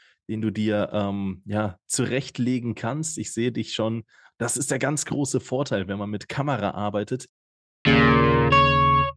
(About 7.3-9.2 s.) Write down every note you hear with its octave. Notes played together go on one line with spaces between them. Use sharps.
D#2 A#2 C#3
C#5